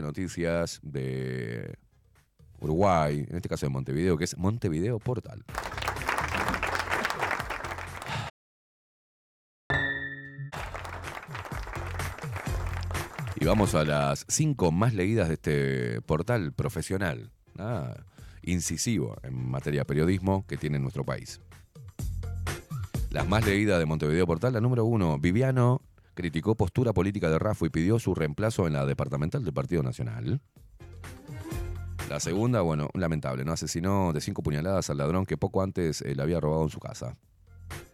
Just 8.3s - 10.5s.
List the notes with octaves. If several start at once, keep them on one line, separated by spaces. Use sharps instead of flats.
C#3 A6 A#6